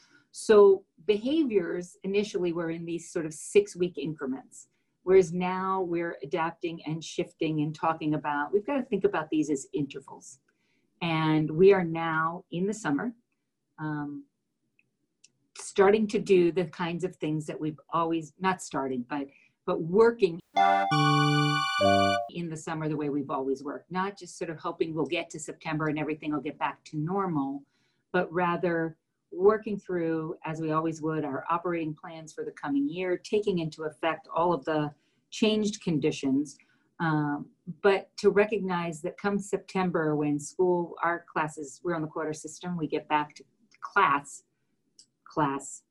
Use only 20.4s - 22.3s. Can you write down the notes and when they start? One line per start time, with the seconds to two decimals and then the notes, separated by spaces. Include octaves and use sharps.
20.57 G3 D4 F5 G5
20.91 D3 C#6 D6 F#6
21.81 G2 D5 F5